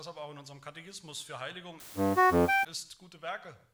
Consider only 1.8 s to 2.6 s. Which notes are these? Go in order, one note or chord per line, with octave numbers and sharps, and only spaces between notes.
G2
F#4
F2
G5